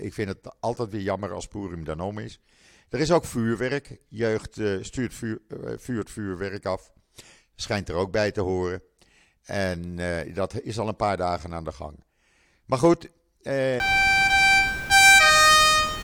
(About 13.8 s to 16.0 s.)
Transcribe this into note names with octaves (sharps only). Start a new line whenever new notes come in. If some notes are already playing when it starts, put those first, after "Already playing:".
Already playing: G5
G5
G5
D#5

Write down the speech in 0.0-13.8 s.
Ik vind het altijd weer jammer als Purim dan om is. Er is ook vuurwerk. Jeugd stuurt vuur, vuurt vuurwerk af. Schijnt er ook bij te horen. En dat is al een paar dagen aan de gang. Maar goed,